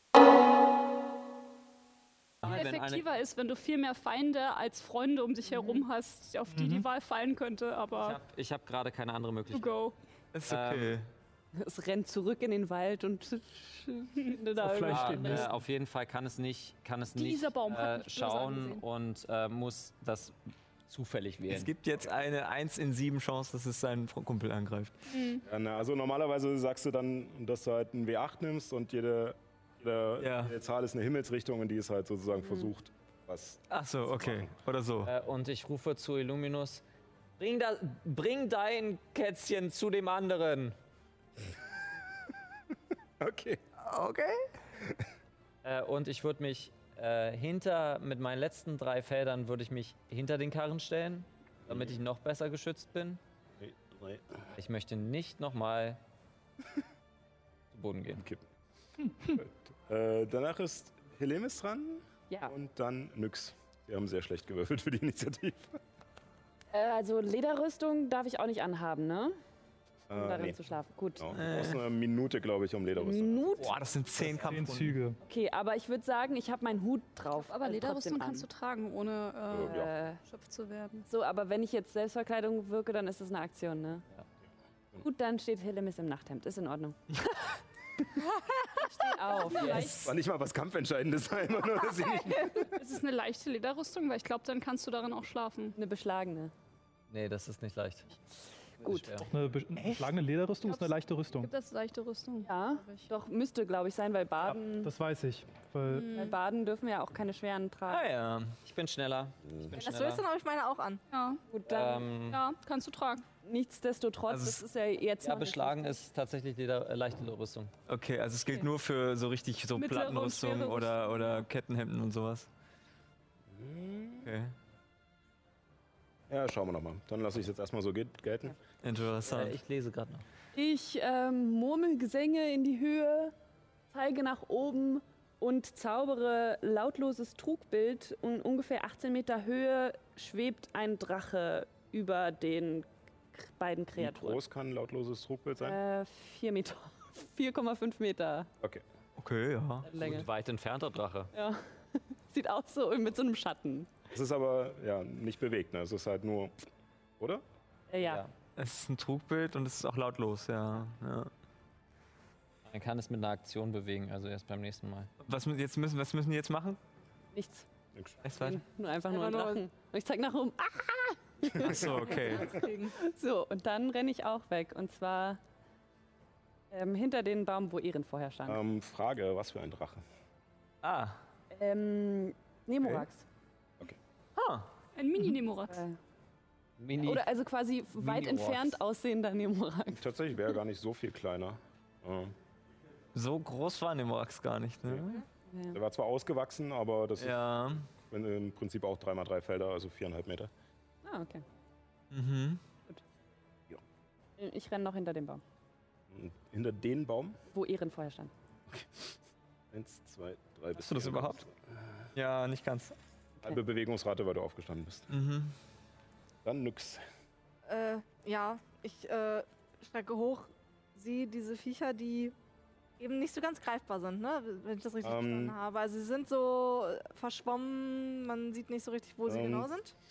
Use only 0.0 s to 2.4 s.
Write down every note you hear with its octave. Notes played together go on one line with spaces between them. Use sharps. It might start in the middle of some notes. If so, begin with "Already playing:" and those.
B3 C#4